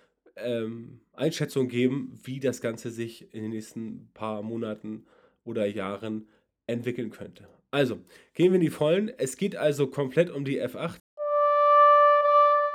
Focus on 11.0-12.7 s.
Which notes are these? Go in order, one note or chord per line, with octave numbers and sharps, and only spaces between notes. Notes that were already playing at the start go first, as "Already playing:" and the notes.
D5
D5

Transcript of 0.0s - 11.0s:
ähm, Einschätzung geben, wie das Ganze sich in den nächsten paar Monaten oder Jahren entwickeln könnte. Also, gehen wir in die Vollen. Es geht also komplett um die F8.